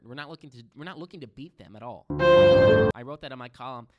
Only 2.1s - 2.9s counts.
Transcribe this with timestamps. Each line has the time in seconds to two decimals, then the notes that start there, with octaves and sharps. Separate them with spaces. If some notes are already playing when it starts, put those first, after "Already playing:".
Already playing: D2
2.20 F3 C5
2.36 G2
2.52 A1
2.68 A3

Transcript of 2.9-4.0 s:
I wrote that in my column.